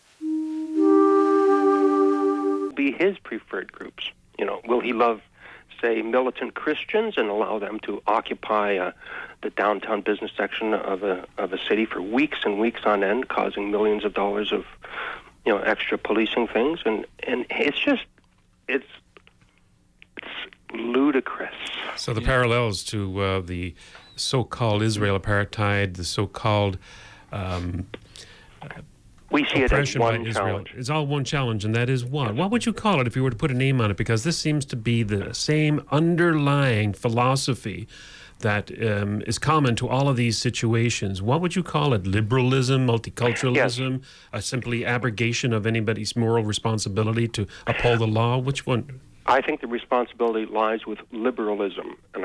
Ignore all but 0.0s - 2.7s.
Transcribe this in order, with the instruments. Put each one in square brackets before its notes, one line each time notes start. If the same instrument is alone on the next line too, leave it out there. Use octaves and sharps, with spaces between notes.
[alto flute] D#4
[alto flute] D#4 [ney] G4
[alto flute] D4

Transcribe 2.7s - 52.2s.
be his preferred groups? You know, will he love, say, militant Christians and allow them to occupy uh, the downtown business section of a of a city for weeks and weeks on end, causing millions of dollars of, you know, extra policing things? And and it's just, it's it's ludicrous. So the parallels to uh, the so-called Israel apartheid, the so-called um, we see it as one challenge. It's all one challenge, and that is one. What would you call it if you were to put a name on it? Because this seems to be the same underlying philosophy that um, is common to all of these situations. What would you call it? Liberalism, multiculturalism, a simply abrogation of anybody's moral responsibility to uphold the law? Which one? I think the responsibility lies with liberalism, and